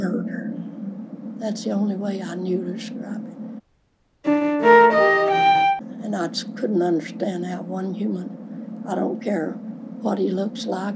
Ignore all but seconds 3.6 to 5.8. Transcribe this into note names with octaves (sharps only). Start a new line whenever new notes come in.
D4
A3 A#4
G4 D#5
G5